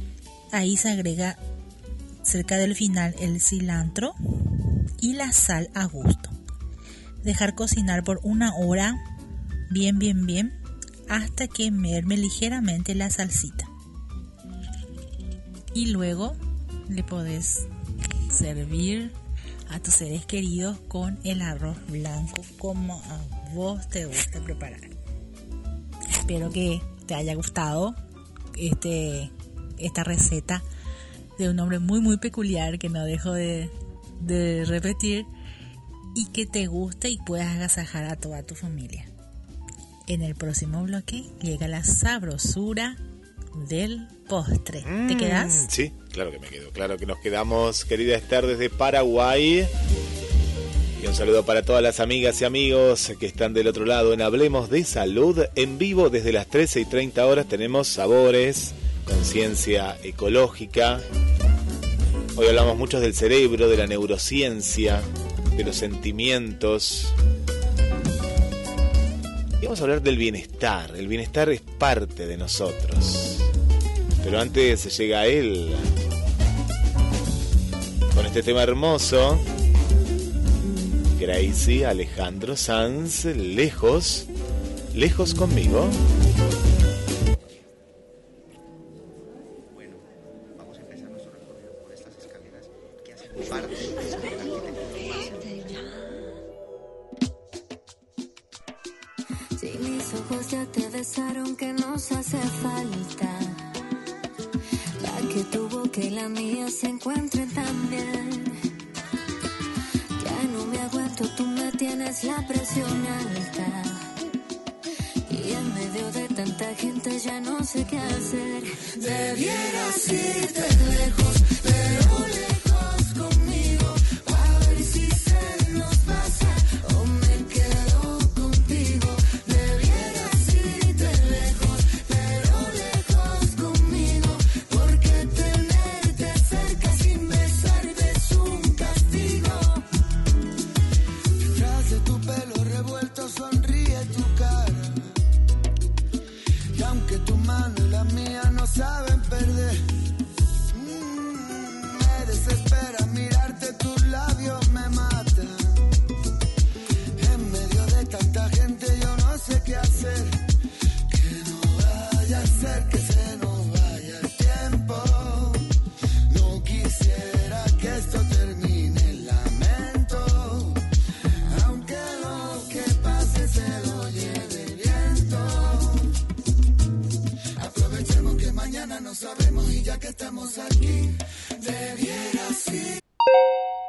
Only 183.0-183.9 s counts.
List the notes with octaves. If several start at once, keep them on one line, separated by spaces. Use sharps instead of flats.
A#5
C5
F#5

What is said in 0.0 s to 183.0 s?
Ahí se agrega cerca del final el cilantro y la sal a gusto. Dejar cocinar por una hora bien bien bien hasta que merme ligeramente la salsita. Y luego le podés servir a tus seres queridos con el arroz blanco como a vos te gusta preparar. Espero que te haya gustado este, esta receta de un hombre muy muy peculiar que no dejo de, de repetir y que te guste y puedas agasajar a toda tu familia. En el próximo bloque llega la sabrosura del postre. ¿Te Mm, quedas? Sí, claro que me quedo. Claro que nos quedamos, querida Esther, desde Paraguay. Y un saludo para todas las amigas y amigos que están del otro lado en Hablemos de Salud. En vivo desde las 13 y 30 horas tenemos sabores, conciencia ecológica. Hoy hablamos mucho del cerebro, de la neurociencia, de los sentimientos. Y vamos a hablar del bienestar. El bienestar es parte de nosotros. Pero antes llega él con este tema hermoso. Gracie Alejandro Sanz, lejos, lejos conmigo. Si mis que tu boca y la mía se encuentren también. Ya no me aguanto, tú me tienes la presión alta. Y en medio de tanta gente ya no sé qué hacer. Debieras irte lejos, pero lejos